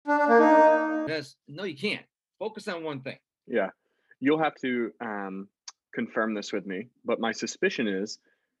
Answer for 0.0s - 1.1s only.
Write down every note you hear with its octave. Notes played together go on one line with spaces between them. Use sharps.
D4
D4
A#3
D#4